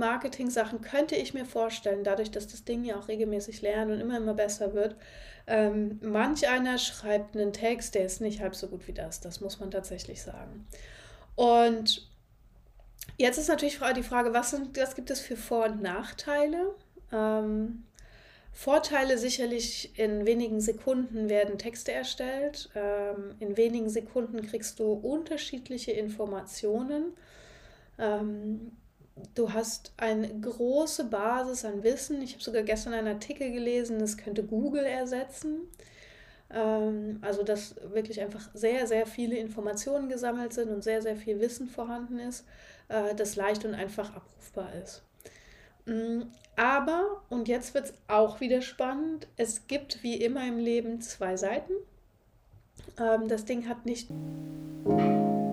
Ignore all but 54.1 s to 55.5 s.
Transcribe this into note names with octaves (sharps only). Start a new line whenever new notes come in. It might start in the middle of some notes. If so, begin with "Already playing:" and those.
Already playing: D#3 C#4
G#2 D#3 G#3 C#4 F4